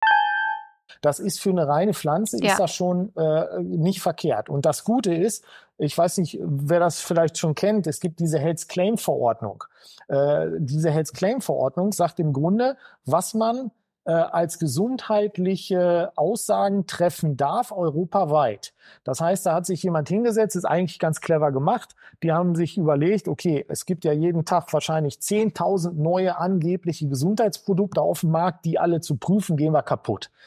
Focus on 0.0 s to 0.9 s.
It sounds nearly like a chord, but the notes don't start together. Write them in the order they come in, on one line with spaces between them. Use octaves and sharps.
A5 G6 G#5